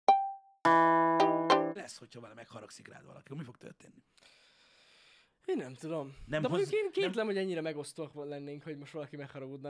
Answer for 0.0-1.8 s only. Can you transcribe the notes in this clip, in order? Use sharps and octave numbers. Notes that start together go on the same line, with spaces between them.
G5
E3
D#4 G4 D#5
D4 G4 C5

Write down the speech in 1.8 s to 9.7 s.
lesz, hogyha vele megharagszik rád valaki? Mi fog történni? Én nem tudom. Nem De hoz- mondjuk én nem- kétlem, hogy ennyire megosztóak lennék, hogy most valaki megharagudna